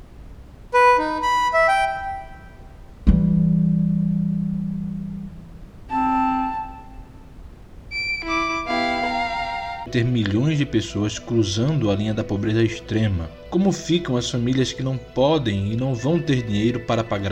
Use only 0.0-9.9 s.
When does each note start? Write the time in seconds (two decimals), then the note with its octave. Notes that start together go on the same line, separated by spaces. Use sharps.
0.74 B4
0.98 D#4
1.23 B5
1.53 E5
1.68 G5
3.07 E3 G3
5.90 C4 A5
7.92 D7
8.25 E4 D6
8.67 B3 E4 G4 F5
9.05 G5 A#5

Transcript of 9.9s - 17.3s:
ter milhões de pessoas cruzando a linha da pobreza extrema. Como ficam as famílias que não podem e não vão ter dinheiro para pagar